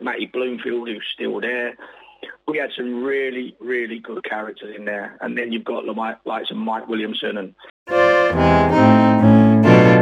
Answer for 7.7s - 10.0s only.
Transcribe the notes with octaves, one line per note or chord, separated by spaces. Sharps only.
F4 C5 D5
E2 C3 G#3
A2 C4 D#4
A2 C#4
B2 F#3 D4 F4 A4